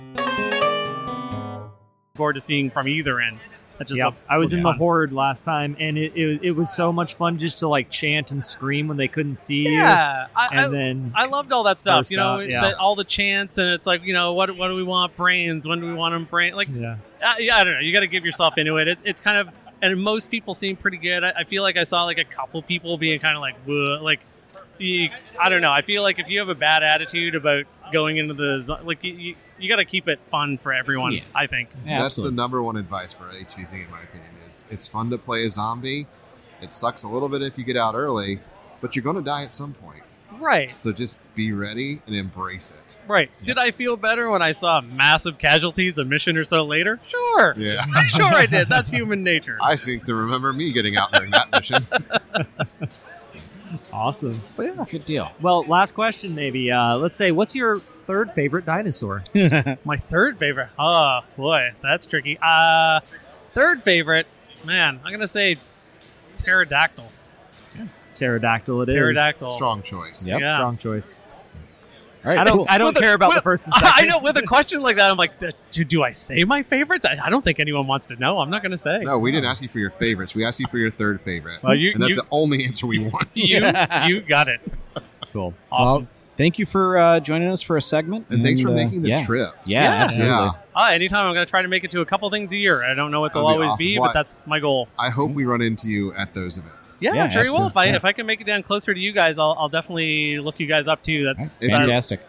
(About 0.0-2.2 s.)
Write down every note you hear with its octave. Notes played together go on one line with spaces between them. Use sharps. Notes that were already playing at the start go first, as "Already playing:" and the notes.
Already playing: C3
B3 C#5
C5
G#3
C#5
D#3 D5
C3
B3
G#2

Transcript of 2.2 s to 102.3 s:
forward to seeing from either end. That just Yep. I was in the horde last time, and it, it, it was so much fun just to like chant and scream when they couldn't see Yeah, you. I, and I, then I loved all that stuff. You know, yeah. the, all the chants, and it's like, you know, what what do we want? Brains. When do we want them? Brain. Like, yeah. uh, yeah, I don't know. You got to give yourself into it. it. It's kind of, and most people seem pretty good. I, I feel like I saw like a couple people being kind of like, "Whoa," like, you, I don't know. I feel like if you have a bad attitude about going into the zo- like, you, you, you got to keep it fun for everyone. Yeah. I think. That's the number one advice for HVZ, in my opinion. Is it's fun to play a zombie. It sucks a little bit if you get out early, but you're going to die at some point. Right. So just be ready and embrace it. Right. Did I feel better when I saw massive casualties a mission or so later? Sure. Yeah. sure I did. That's human nature. I seem to remember me getting out during that mission. Awesome. But yeah, good deal. Well, last question, maybe. Uh, let's say, what's your third favorite dinosaur? My third favorite. Oh boy, that's tricky. Uh third favorite, man, I'm gonna say pterodactyl. Pterodactyl. It is Pterodactyl. Strong choice. Yep. Yeah. Strong choice. All right, I don't. cool. I don't With a- care about the with- first and I know with a question like that, I'm like, do, do I say my favorites? I, I don't think anyone wants to know. I'm not gonna say. No, we didn't ask you for your favorites. We asked you for your third favorite. Well, you- and that's you- the only answer we want. You you got it. Cool. Awesome. Well, thank you for uh, joining us for a segment. And thanks for uh, making the yeah. trip. Yeah, absolutely. Yeah. Uh, anytime I'm gonna try to make it to a couple things a year. I don't know what they'll That'd be always awesome. be, Well, but that's my goal. I hope we run into you at those events. Yeah, Yeah, I'm sure you will. If I absolutely. if I can make it down closer to you guys, I'll, I'll definitely look you guys up too. That's If that's- you're Fantastic.